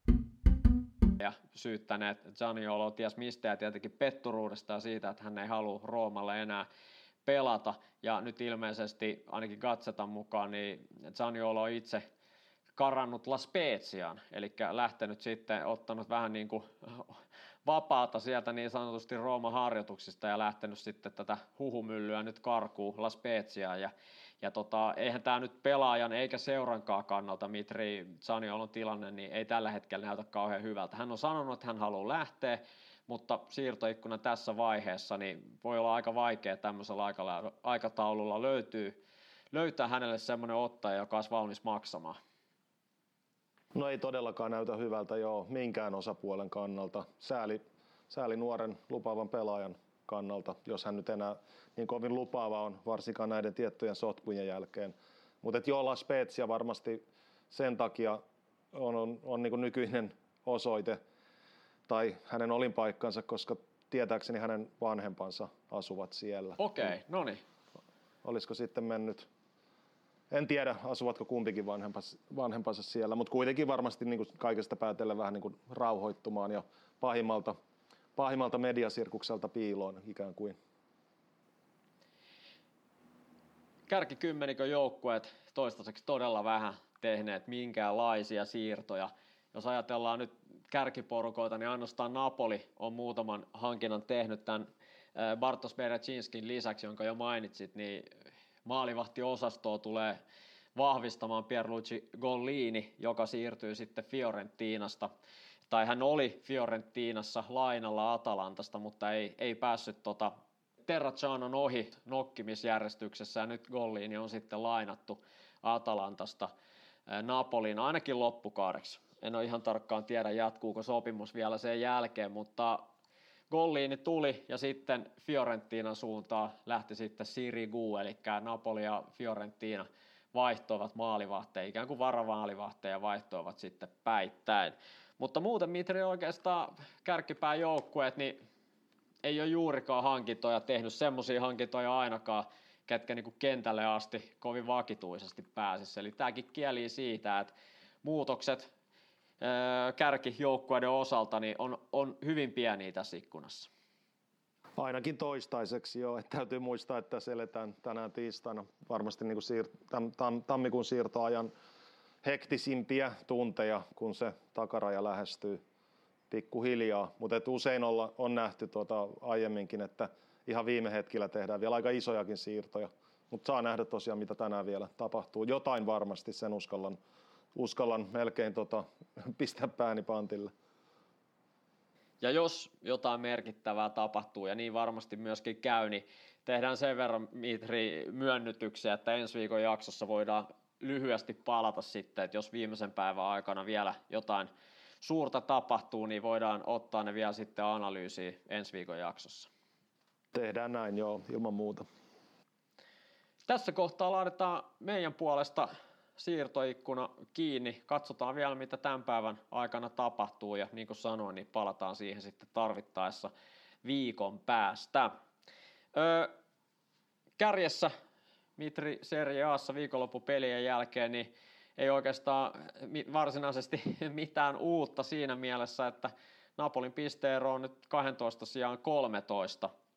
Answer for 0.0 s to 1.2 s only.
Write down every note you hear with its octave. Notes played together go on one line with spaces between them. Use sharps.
B3
C4
B3
G3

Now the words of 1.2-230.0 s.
ja syyttäneet Zaniolo ties mistä ja tietenkin petturuudesta ja siitä, että hän ei halua Roomalle enää pelata. Ja nyt ilmeisesti ainakin Gatsetan mukaan, niin Zaniolo itse karannut La Speziaan, eli lähtenyt sitten, ottanut vähän niin kuin vapaata sieltä niin sanotusti Rooman harjoituksista ja lähtenyt sitten tätä huhumyllyä nyt karkuu La Speziaan. Ja, ja tota, eihän tämä nyt pelaajan eikä seurankaan kannalta Mitri Zaniolon tilanne, niin ei tällä hetkellä näytä kauhean hyvältä. Hän on sanonut, että hän haluaa lähteä, mutta siirtoikkuna tässä vaiheessa niin voi olla aika vaikea tämmöisellä aikataululla löytyy, löytää hänelle semmoinen ottaja, joka olisi valmis maksamaan. No ei todellakaan näytä hyvältä joo minkään osapuolen kannalta. Sääli, sääli nuoren lupaavan pelaajan kannalta, jos hän nyt enää niin kovin lupaava on, varsinkaan näiden tiettyjen sotkujen jälkeen. Mutta joo, La Spezia varmasti sen takia on, on, on niin nykyinen osoite tai hänen olinpaikkansa, koska tietääkseni hänen vanhempansa asuvat siellä. Okei, okay, no niin. Olisiko sitten mennyt en tiedä, asuvatko kumpikin vanhempansa, vanhempansa siellä, mutta kuitenkin varmasti niin kuin kaikesta päätellen vähän niin kuin rauhoittumaan ja pahimmalta, pahimmalta mediasirkukselta piiloon ikään kuin. Kärkikymmenikön joukkueet toistaiseksi todella vähän tehneet minkäänlaisia siirtoja. Jos ajatellaan nyt kärkiporukoita, niin ainoastaan Napoli on muutaman hankinnan tehnyt tämän Bartos Berechinskin lisäksi, jonka jo mainitsit, niin maalivahtiosastoa tulee vahvistamaan Pierluigi Gollini, joka siirtyy sitten Fiorentinasta. Tai hän oli Fiorentinassa lainalla Atalantasta, mutta ei, ei päässyt tota Terracianon ohi nokkimisjärjestyksessä ja nyt Gollini on sitten lainattu Atalantasta Napolin ainakin loppukaudeksi. En ole ihan tarkkaan tiedä, jatkuuko sopimus vielä sen jälkeen, mutta Golliini tuli ja sitten Fiorentinan suuntaan lähti sitten Sirigu, eli Napoli ja Fiorentina vaihtoivat maalivahteja, ikään kuin varamaalivahteja vaihtoivat sitten päittäin. Mutta muuten Mitri oikeastaan kärkipääjoukkueet, niin ei ole juurikaan hankintoja tehnyt, semmoisia hankintoja ainakaan, ketkä niin kentälle asti kovin vakituisesti pääsisi. Eli tämäkin kieli siitä, että muutokset kärkijoukkueiden osalta niin on, on hyvin pieniä tässä ikkunassa. Ainakin toistaiseksi joo. Että täytyy muistaa, että tässä eletään tänään tiistaina varmasti niin kuin siir- tam- tam- tammikuun siirtoajan hektisimpiä tunteja, kun se takaraja lähestyy pikkuhiljaa. Mutta usein olla, on nähty tuota aiemminkin, että ihan viime hetkellä tehdään vielä aika isojakin siirtoja. Mutta saa nähdä tosiaan, mitä tänään vielä tapahtuu. Jotain varmasti sen uskallan uskallan melkein tota, pistää pääni pantille. Ja jos jotain merkittävää tapahtuu, ja niin varmasti myöskin käy, niin tehdään sen verran Mitri myönnytyksiä, että ensi viikon jaksossa voidaan lyhyesti palata sitten, että jos viimeisen päivän aikana vielä jotain suurta tapahtuu, niin voidaan ottaa ne vielä sitten analyysiin ensi viikon jaksossa. Tehdään näin, joo, ilman muuta. Tässä kohtaa laitetaan meidän puolesta siirtoikkuna kiinni. Katsotaan vielä, mitä tämän päivän aikana tapahtuu ja niin kuin sanoin, niin palataan siihen sitten tarvittaessa viikon päästä. Öö, kärjessä Mitri Serie Aassa viikonloppupelien jälkeen, niin ei oikeastaan varsinaisesti mitään uutta siinä mielessä, että Napolin pisteero on nyt 12 sijaan 13